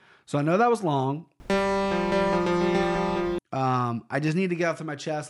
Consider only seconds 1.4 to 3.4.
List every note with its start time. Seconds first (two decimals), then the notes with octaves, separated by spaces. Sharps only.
1.50 G3
1.91 F3
2.12 G3
2.33 F3
2.46 F3
2.61 G3
2.75 G3
2.95 F3
3.16 F3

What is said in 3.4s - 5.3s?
Um, I just need to get off to my chest.